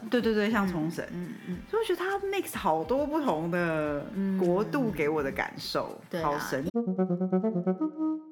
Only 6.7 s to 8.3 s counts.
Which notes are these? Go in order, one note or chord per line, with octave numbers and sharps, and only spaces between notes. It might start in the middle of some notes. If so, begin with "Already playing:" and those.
A#3
F#3
F#3
F3
F#3
F#3
A3
F3
F#3
D#4
D#4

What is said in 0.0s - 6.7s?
对对对，像冲绳，嗯嗯，所以我觉得它 mix 好多不同的 国度给我的感受，好神奇。